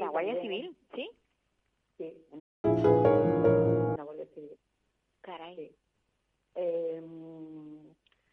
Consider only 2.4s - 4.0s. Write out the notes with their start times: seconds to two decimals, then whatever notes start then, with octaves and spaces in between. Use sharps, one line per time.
2.64 A#1 E4 G#4
2.84 A#1 G#4 B4
3.05 G#2 A#4 C#5
3.25 E3
3.44 A#1 A#4 C#5
3.65 A#1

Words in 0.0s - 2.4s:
la Guardia Civil? ¿Sí? Sí, en